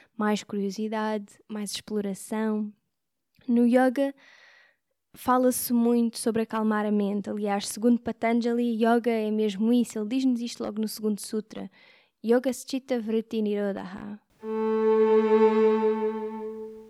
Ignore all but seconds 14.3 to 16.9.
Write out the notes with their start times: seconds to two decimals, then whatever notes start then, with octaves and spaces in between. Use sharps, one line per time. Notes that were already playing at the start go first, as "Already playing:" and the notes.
14.44 A3 A4